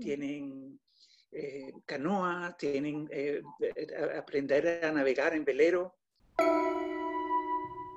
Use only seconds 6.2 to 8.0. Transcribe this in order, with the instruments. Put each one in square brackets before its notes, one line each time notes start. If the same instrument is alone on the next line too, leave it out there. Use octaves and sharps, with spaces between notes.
[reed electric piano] D#4 F4 F#4 [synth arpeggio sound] E5 C#7 [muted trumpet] B5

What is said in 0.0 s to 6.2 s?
tienen eh, canoa, tienen eh, aprender a navegar en velero,